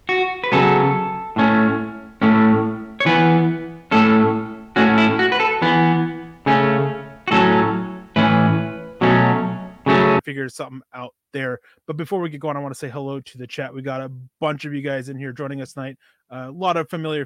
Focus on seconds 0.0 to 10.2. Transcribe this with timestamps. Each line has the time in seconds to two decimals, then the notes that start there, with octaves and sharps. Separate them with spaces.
0.09 F#4
0.44 B4
0.52 C#3 F#3 B3 A4
1.36 A2 A3 C#4
2.22 A2 A3 C#4
3.00 C#5
3.06 E3 B3 B4
3.91 A2 A3 C#4 A4
4.76 A2 A3 C#4 F#4
4.98 E4
5.19 F#4
5.32 B4
5.40 A4
5.62 E3 B3
6.46 C#3 A3 C#4
7.28 F#4
7.31 A2 F#3 C#4 A4
8.16 A2 E3 C#4 B4
9.01 B2 F#3 A3 C#4
9.86 C#3 F#3 A3 C#4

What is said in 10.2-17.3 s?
figure something out there. But before we get going, I want to say hello to the chat. We got a bunch of you guys in here joining us tonight. Uh, a lot of familiar